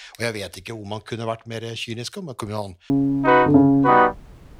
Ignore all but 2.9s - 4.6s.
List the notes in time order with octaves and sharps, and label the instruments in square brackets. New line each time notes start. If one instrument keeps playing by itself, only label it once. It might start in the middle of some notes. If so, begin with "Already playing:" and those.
Already playing: [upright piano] C#3
[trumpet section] D#4 F#4 B4
[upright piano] D3
C#3
[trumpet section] G3 B3 D#4 F#4 B4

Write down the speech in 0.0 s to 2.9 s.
Og jeg vet ikke om han kunne vært mer kynisk, om han kunne